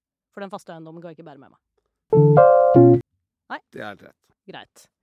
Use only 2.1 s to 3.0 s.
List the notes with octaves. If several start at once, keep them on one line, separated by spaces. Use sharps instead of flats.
D3 E3 A4
C5 D5 F5
B2 C#4 F4